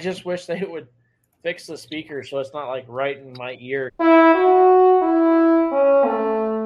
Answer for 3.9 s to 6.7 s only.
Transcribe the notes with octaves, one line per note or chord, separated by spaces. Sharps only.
E4
F#4
E4
C#4
A3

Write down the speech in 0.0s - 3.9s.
just wish they would fix the speaker so it's not like right in my ear